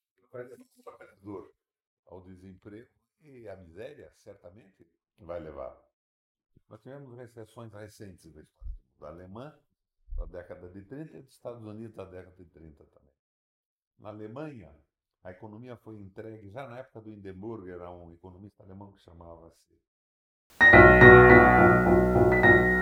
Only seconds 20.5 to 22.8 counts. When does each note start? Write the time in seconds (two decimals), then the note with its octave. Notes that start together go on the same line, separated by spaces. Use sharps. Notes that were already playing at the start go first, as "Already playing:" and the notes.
20.61 A#6
20.73 B1 B6
21.01 B2 A#6
21.30 B1 B6
21.58 B1
21.86 B1
22.15 B1
22.32 B6
22.43 B1 A#6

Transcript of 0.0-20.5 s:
O trabalhador ao desemprego e à miséria, certamente, vai levar. Nós tivemos recessões recentes da história do mundo. A alemã da década de 30 e dos Estados Unidos da década de 30 também. Na Alemanha, a economia foi entregue, já na época do Hindenburg, era um economista alemão que chamava-se